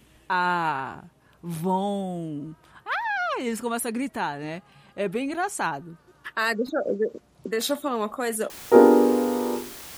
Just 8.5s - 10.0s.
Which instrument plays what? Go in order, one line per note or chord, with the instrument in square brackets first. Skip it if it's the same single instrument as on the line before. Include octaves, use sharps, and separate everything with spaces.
[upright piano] B3 D4 F4 G4 G#4 A#4